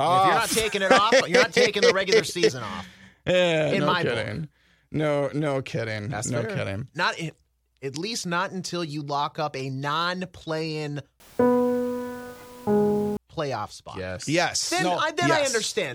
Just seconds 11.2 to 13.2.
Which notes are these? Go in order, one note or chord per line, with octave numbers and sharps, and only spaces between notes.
B3
G#3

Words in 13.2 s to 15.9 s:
playoff spot. yes. Yes. Then, No, I, then I understand.